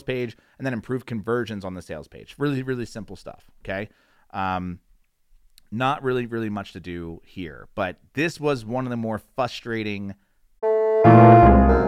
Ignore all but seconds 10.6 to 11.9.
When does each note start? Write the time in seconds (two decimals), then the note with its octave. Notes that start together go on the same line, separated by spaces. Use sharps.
10.63 A3
11.04 A#2 E3 A3 F4
11.42 C2 G#3
11.69 F#2